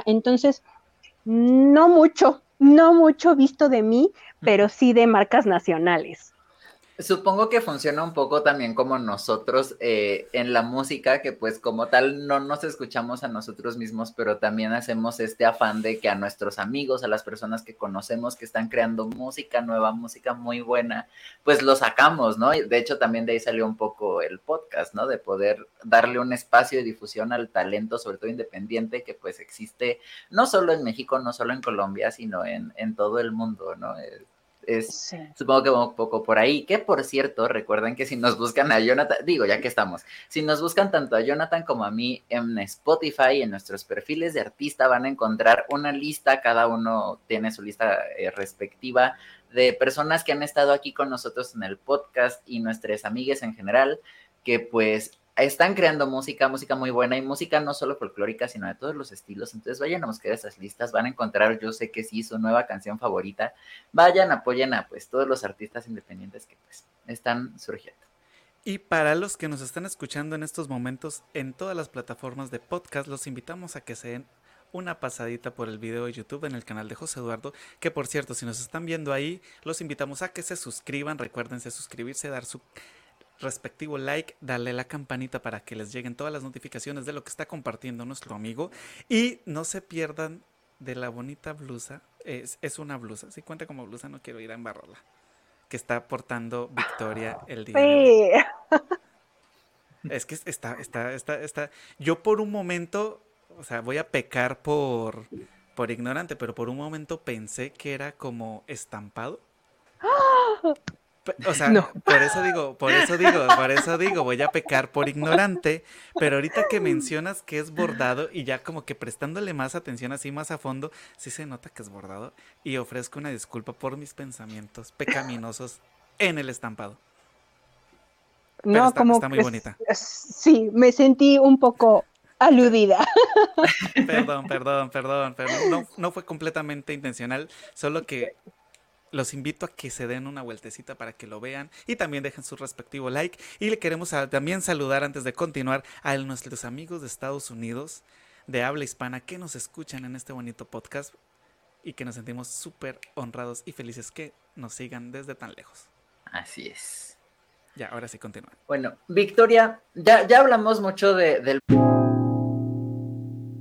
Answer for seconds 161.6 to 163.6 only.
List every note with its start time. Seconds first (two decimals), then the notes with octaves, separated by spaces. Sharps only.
161.69 A#2 F#3 C4 D4 E4 G#4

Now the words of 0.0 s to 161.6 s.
Entonces, no mucho, no mucho visto de mí, pero sí de marcas nacionales. Supongo que funciona un poco también como nosotros eh, en la música, que pues como tal no nos escuchamos a nosotros mismos, pero también hacemos este afán de que a nuestros amigos, a las personas que conocemos que están creando música nueva, música muy buena, pues lo sacamos, ¿no? De hecho también de ahí salió un poco el podcast, ¿no? De poder darle un espacio de difusión al talento, sobre todo independiente, que pues existe no solo en México, no solo en Colombia, sino en, en todo el mundo, ¿no? Es, supongo que un poco por ahí. Que por cierto, recuerden que si nos buscan a Jonathan, digo, ya que estamos, si nos buscan tanto a Jonathan como a mí en Spotify, en nuestros perfiles de artista, van a encontrar una lista, cada uno tiene su lista eh, respectiva de personas que han estado aquí con nosotros en el podcast y nuestras amigas en general, que pues están creando música, música muy buena y música no solo folclórica, sino de todos los estilos. Entonces vayan a buscar esas listas, van a encontrar, yo sé que sí, su nueva canción favorita. Vayan, apoyen a pues todos los artistas independientes que pues están surgiendo. Y para los que nos están escuchando en estos momentos en todas las plataformas de podcast, los invitamos a que se den una pasadita por el video de YouTube en el canal de José Eduardo, que por cierto, si nos están viendo ahí, los invitamos a que se suscriban, recuérdense suscribirse, dar su respectivo like, darle la campanita para que les lleguen todas las notificaciones de lo que está compartiendo nuestro amigo y no se pierdan de la bonita blusa. Es, es una blusa, si cuenta como blusa, no quiero ir a embarrarla. Que está portando Victoria el día. Sí. Es que está, está, está, está. Yo por un momento, o sea, voy a pecar por, por ignorante, pero por un momento pensé que era como estampado. O sea, por eso digo, por eso digo, por eso digo, voy a pecar por ignorante, pero ahorita que mencionas que es bordado y ya como que prestándole más atención así más a fondo, sí se nota que es bordado y ofrezco una disculpa por mis pensamientos pecaminosos en el estampado. no, como está muy bonita. Sí, me sentí un poco aludida. Perdón, perdón, perdón, perdón. No, no fue completamente intencional, solo que los invito a que se den una vueltecita para que lo vean y también dejen su respectivo like. Y le queremos también saludar antes de continuar a nuestros amigos de Estados Unidos de habla hispana que nos escuchan en este bonito podcast y que nos sentimos súper honrados y felices que nos sigan desde tan lejos. Así es. Ya, ahora sí continúa. Bueno, Victoria, ya, ya hablamos mucho del